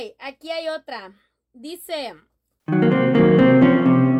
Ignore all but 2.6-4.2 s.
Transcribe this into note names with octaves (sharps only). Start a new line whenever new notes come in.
D#3 F#3
A#3
C3 C4
D#3 F#3 A#3
C3 C4
F3 C#4
C3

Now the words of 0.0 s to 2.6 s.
aquí hay otra. Dice,